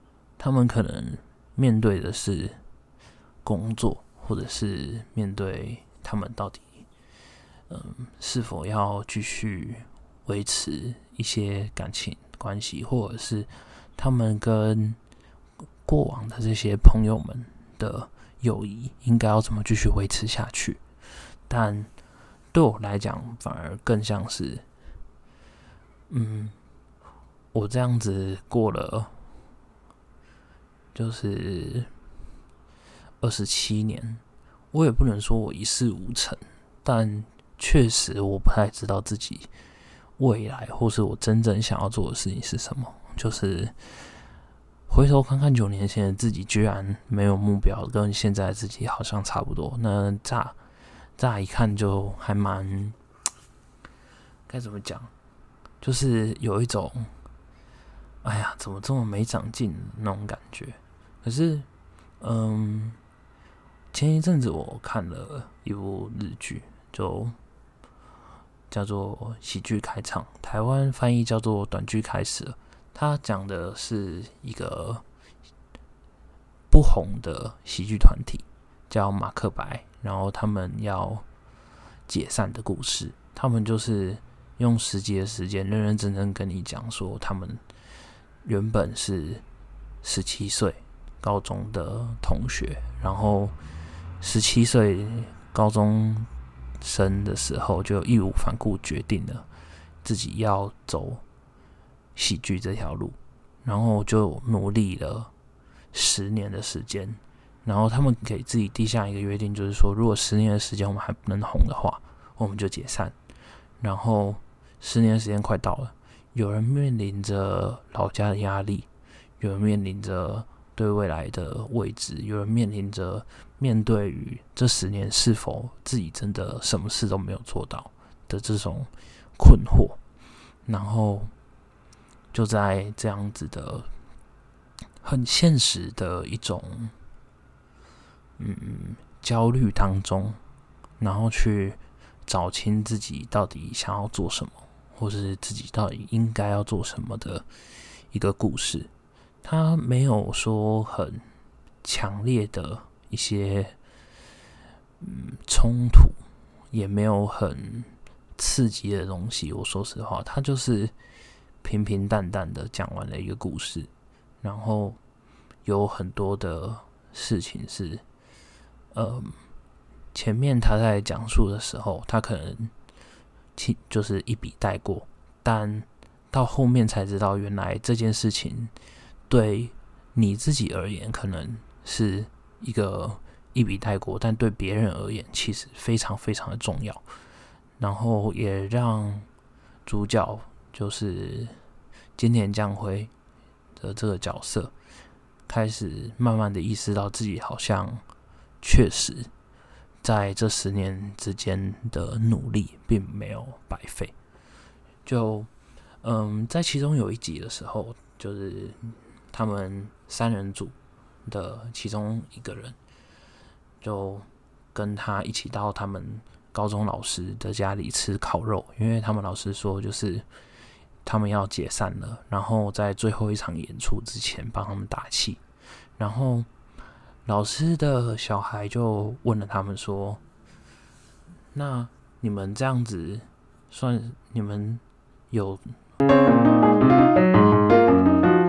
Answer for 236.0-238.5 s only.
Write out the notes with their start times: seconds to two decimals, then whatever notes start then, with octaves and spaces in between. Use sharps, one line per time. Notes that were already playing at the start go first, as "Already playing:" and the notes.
Already playing: C#3
236.09 C4 C#5
236.27 A#2
236.45 D#4
236.62 G#3 G#4
236.81 C3
236.90 F4
236.98 D#4
237.16 F#3
237.34 G#2
237.52 G#2
237.70 A#3 F4
237.88 F#2
238.06 D#4
238.23 F3 F#4